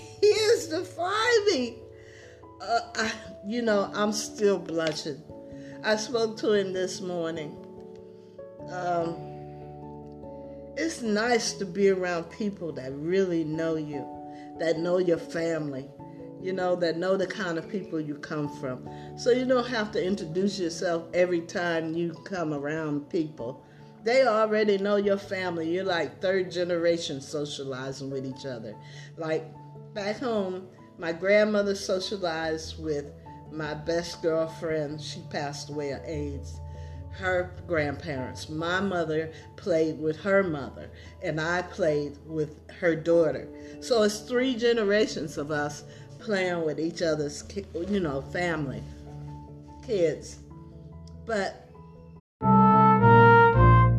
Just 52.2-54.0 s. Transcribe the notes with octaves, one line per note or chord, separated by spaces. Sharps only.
C2 C3 A4
C2 C3
A#1 A#2 A#4
A#1 A#2 C5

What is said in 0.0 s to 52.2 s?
years to find me. Uh, I, you know, I'm still blushing. I spoke to him this morning. Um, it's nice to be around people that really know you, that know your family, you know, that know the kind of people you come from. So you don't have to introduce yourself every time you come around people. They already know your family. You're like third generation socializing with each other. Like back home, my grandmother socialized with my best girlfriend. She passed away of AIDS. Her grandparents. My mother played with her mother, and I played with her daughter. So it's three generations of us playing with each other's, you know, family, kids. But